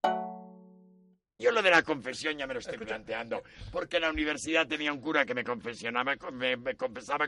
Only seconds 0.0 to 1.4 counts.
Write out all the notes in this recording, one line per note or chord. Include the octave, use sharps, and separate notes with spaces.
F#3 A3 F#5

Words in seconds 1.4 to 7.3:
yo lo de la confesión ya me lo estoy planteando, porque en la universidad tenía un cura que me confesionaba, con- me, me confesaba